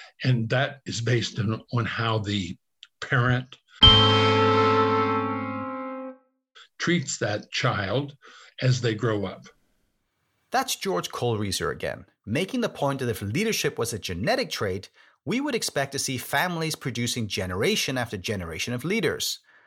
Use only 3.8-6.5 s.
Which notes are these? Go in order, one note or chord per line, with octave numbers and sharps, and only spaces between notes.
G#2 A3 C4 C#4 A4 G7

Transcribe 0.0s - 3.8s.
And that is based on, on how the parent